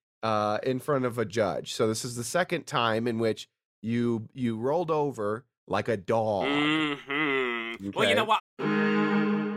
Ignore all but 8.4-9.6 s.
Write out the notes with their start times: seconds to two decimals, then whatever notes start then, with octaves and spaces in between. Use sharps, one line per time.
8.59 D#3 G#3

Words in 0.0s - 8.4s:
uh, in front of a judge. So this is the second time in which you you rolled over like a dog. Hmm Well, you know what?